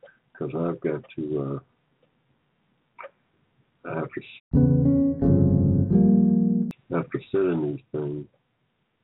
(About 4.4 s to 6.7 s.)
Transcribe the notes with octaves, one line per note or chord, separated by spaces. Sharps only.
E2 C#3 B3
C#4
G1 F2 C#3
F3 G3 A#3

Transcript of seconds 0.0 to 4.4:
because I've got to. Uh, I have to,